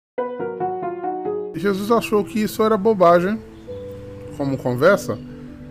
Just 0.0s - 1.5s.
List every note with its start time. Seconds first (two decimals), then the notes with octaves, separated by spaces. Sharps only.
0.18 B3 B4
0.39 F#3 A#4
0.60 F#3 F#4
0.82 F#3 F4
1.03 D#4 F#4
1.25 F#3 G#4